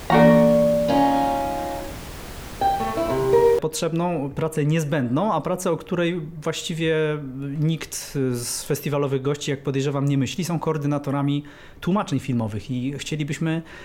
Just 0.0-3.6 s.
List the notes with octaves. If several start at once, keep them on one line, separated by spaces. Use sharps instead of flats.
E3 A#3 D4 F#4 A4 A#5
C#4 D#4 F4
G5
A3
E4
C3
A#4